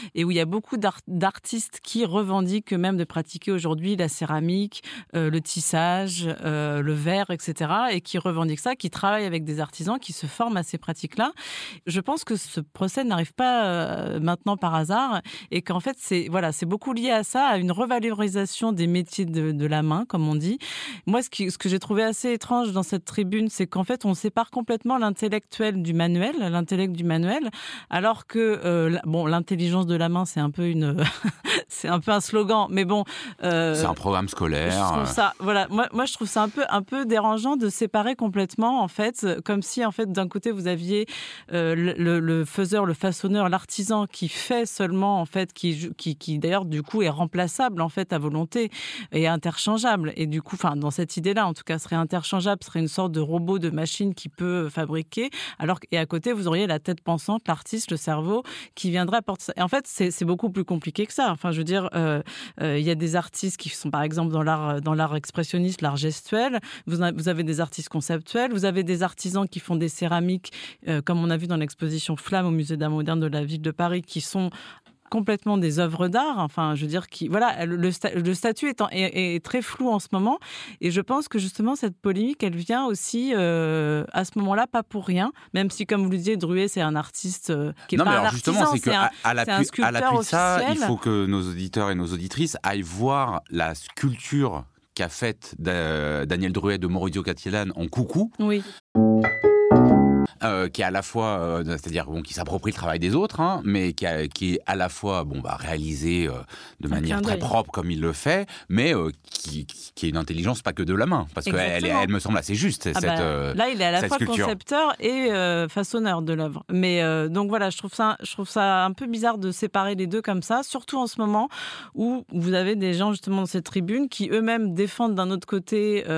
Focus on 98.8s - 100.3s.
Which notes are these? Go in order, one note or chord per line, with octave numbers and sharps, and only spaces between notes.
A2
B6
G#4
B1
C#2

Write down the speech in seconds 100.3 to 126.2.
euh, qui est à la fois, euh, c'est-à-dire bon, qui s'approprie le travail des autres, hein, mais qui, a, qui, est à la fois bon, bah, réalisé euh, de manière très propre comme il le fait, mais qui, qui, est une intelligence pas que de la main, parce qu'elle elle me semble assez juste. Ah cette, bah, là, il est à la fois sculpture. concepteur et façonneur de l'œuvre. Mais donc voilà, je trouve ça, je trouve ça un peu bizarre de séparer les deux comme ça, surtout en ce moment où vous avez des gens justement dans cette tribune qui eux-mêmes défendent d'un autre côté